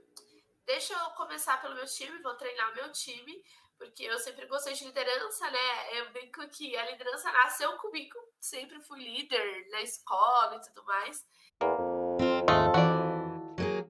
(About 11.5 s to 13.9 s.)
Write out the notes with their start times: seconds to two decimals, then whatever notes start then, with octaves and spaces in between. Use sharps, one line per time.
11.61 E2 A#3
11.78 F2
12.19 C4 F4
12.48 D#2 G#2 G#3 A3 F4 A4
12.74 E3 F#4 D5
13.58 F#3 A#3 G#4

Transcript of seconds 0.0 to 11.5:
deixa eu começar pelo meu time, vou treinar meu time, porque eu sempre gostei de liderança, né? Eu brinco que a liderança nasceu comigo, sempre fui líder na escola e tudo mais.